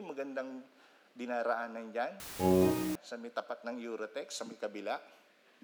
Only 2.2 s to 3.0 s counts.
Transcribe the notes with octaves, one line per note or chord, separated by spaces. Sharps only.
F#2 C#4
D#4